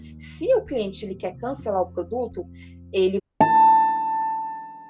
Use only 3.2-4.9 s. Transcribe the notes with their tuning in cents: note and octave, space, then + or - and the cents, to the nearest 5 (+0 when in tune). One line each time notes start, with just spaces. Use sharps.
A5 +15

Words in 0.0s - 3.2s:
Se o cliente ele quer cancelar o produto, ele